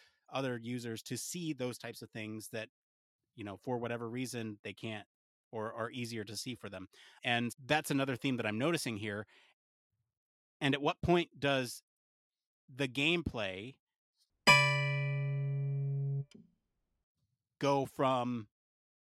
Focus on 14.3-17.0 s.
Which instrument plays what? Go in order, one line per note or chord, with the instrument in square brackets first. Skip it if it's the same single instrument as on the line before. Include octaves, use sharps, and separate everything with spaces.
[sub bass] C#3 [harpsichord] D5 G#5 B5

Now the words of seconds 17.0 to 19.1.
go from